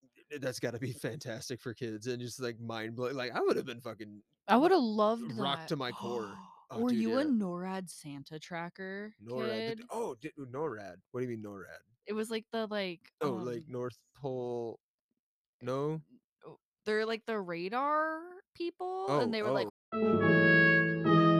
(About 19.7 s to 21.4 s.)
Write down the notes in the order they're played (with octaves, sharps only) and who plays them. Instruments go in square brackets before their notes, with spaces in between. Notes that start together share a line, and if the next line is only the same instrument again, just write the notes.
[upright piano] A3 [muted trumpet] E5
[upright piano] G#3
F#3
[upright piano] E3 G#3 [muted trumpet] C#5
[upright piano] E3 G#3 [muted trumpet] D#5